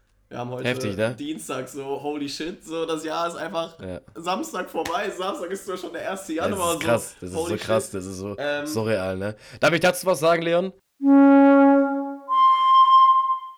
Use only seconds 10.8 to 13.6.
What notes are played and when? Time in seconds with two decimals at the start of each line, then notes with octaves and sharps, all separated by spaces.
11.01 C#4
12.29 C6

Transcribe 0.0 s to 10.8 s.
Wir haben heute Heftig, ne? Dienstag, so holy shit, so das Jahr ist einfach Ja. Samstag vorbei. Samstag ist zwar schon der 1. Das Januar. ist krass, so, das ist so holy krass, shit. das ist so, Ähm, so real, ne? Darf ich dazu was sagen, Leon?